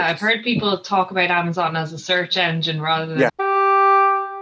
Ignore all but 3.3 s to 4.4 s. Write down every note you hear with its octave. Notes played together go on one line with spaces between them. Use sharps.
G4